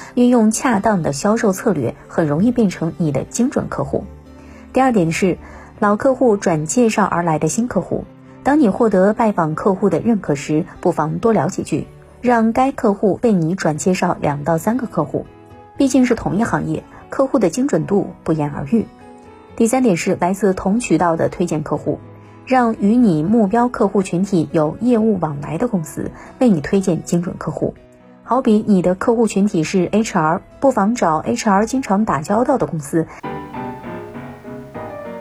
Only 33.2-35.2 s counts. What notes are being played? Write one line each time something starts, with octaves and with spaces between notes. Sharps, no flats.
D#2 D3 G3 B3 B5
C#2 B2 G3 A5
A#1 G#2 F3 G#3
F#1 E2 C#3
C#2 B2 G#3
A1 G2 E3 G3 A#3 D#5
D5
F#3 A#3